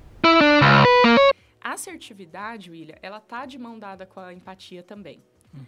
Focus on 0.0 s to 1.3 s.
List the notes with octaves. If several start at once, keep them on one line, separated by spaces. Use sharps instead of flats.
E4
D4
C#2
B4
A#3
C#5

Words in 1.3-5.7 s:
A assertividade, William, ela tá de mão dada com a empatia também.